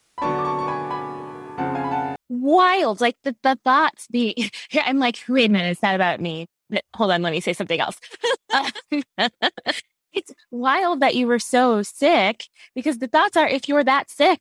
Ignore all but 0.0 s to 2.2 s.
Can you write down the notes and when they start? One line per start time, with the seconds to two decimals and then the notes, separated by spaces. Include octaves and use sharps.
0.18 B5
0.22 D3 F#3 B3 D4 A5 C#6
0.38 D6
0.45 A5 C#6
0.59 C#6
0.68 G#5 B5
0.90 G#5 B5
1.58 F2 C#3 F3 F#5 A5
1.75 F5 G#5
1.84 B5
1.91 F#5 A5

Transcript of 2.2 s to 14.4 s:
Wild. Like the, the thoughts be here. I'm like, wait a minute. It's not about me. But hold on. Let me say something else. it's wild that you were so sick because the thoughts are if you're that sick,